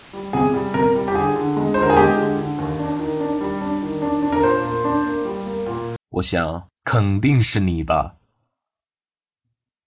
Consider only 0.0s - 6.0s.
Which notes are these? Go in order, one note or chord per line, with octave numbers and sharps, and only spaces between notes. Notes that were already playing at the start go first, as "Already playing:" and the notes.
G3
C3 G#4
G3
C3 A#4
G3
G4
D3 G#4
D3
G#3
C5
D3
A#4
G#4
G#3 G4
D3
D3
D#2
D4
D#3
D4
G3
D4
D#3
D4
D4
A#4
A#2 C5
A#3
D4
A#3
G3
A#3
A#2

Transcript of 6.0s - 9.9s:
我想，肯定是你吧。